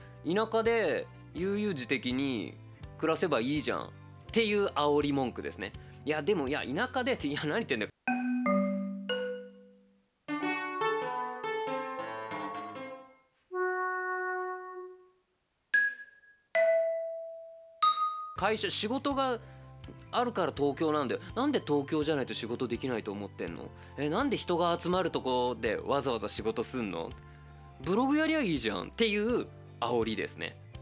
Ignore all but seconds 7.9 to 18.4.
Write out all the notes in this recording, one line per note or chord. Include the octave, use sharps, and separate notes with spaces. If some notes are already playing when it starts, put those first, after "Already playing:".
B3
G3
B4
D4
F#4
A4
B3
A4
C4
A2
G2
G#2
C4
F#4
G#6
E5
D#6